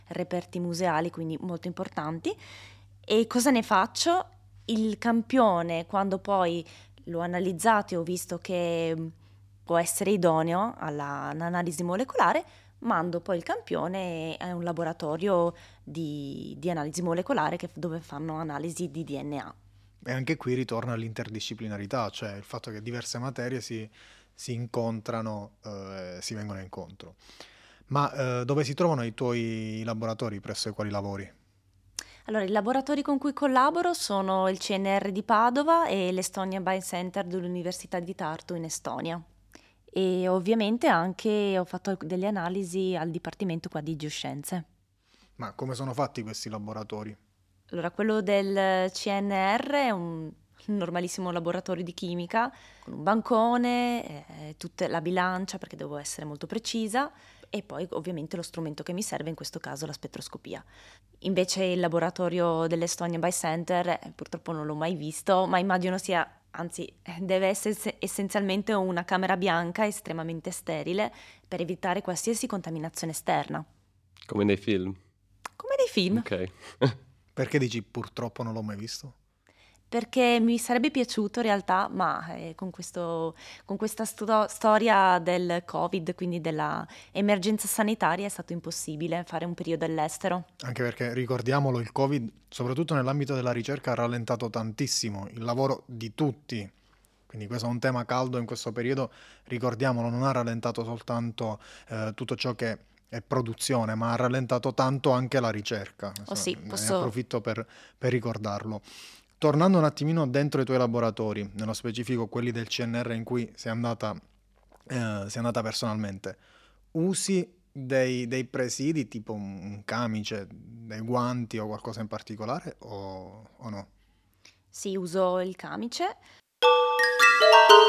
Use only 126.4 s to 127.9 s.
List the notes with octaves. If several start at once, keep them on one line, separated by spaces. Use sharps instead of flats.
B4 A5 D6
G#6 A#6
D6 F6 G#6 A#6 B6 E7
A4 D#5 E5
A5 A#5 C#6 G6
G#4 A4 A#5 C6 F#6 F7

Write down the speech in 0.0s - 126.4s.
reperti museali, quindi molto importanti. E cosa ne faccio? Il campione, quando poi l'ho analizzato e ho visto che può essere idoneo all'analisi molecolare, mando poi il campione a un laboratorio di, di analisi molecolare che, dove fanno analisi di DNA. E anche qui ritorna l'interdisciplinarità, cioè il fatto che diverse materie si, si incontrano, eh, si vengono incontro. Ma eh, dove si trovano i tuoi laboratori, presso i quali lavori? Allora, i laboratori con cui collaboro sono il CNR di Padova e l'Estonia Biocenter dell'Università di Tartu in Estonia. E ovviamente anche ho fatto delle analisi al Dipartimento qua di Geoscienze. Ma come sono fatti questi laboratori? Allora, quello del CNR è un normalissimo laboratorio di chimica, con un bancone, eh, tutta la bilancia perché devo essere molto precisa e poi ovviamente lo strumento che mi serve, in questo caso la spettroscopia. Invece il laboratorio dell'Estonia Biocenter eh, purtroppo non l'ho mai visto, ma immagino sia, anzi deve essere essenzialmente una camera bianca estremamente sterile per evitare qualsiasi contaminazione esterna. Come nei film. Come nei film. Ok. Perché dici purtroppo non l'ho mai visto? perché mi sarebbe piaciuto in realtà, ma eh, con, questo, con, questa sto- storia del Covid, quindi dell'emergenza sanitaria, è stato impossibile fare un periodo all'estero. Anche perché ricordiamolo, il Covid, soprattutto nell'ambito della ricerca, ha rallentato tantissimo il lavoro di tutti. Quindi questo è un tema caldo in questo periodo, ricordiamolo, non ha rallentato soltanto eh, tutto ciò che è produzione, ma ha rallentato tanto anche la ricerca. Oh sì, posso... Ne approfitto per, per ricordarlo. Tornando un attimino dentro i tuoi laboratori, nello specifico quelli del CNR in cui sei andata, eh, sei andata personalmente, usi dei, dei, presidi tipo un camice, dei guanti o qualcosa in particolare o, o no? Sì, uso il camice.